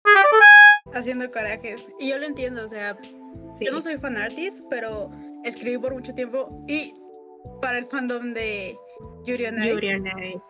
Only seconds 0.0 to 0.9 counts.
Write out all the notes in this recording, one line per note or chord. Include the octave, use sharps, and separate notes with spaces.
G#4
G4
D5
A4
G#5